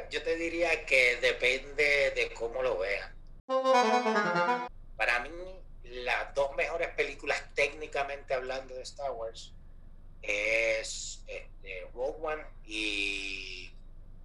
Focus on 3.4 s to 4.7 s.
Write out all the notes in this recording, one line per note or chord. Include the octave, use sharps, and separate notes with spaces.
C4
C4
B3
A3
B3
A3
G#3
F3
F3
B3